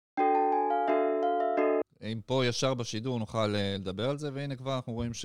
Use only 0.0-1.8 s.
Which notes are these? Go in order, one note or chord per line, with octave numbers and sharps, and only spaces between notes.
D4 F#4 A4 G5
A5
G#5
F5
D4 F#4 A4 E5
F5
E5
D4 F#4 A4 D#5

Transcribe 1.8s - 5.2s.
אם פה ישר בשידור נוכל אה, לדבר על זה, והנה כבר אנחנו רואים ש...